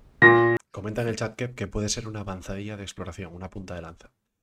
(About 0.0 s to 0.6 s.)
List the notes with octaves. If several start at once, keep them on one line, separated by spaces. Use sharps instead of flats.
A#2 A#6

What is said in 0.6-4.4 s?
comenta en el chat que, que puede ser una avanzadilla de exploración, una punta de lanza.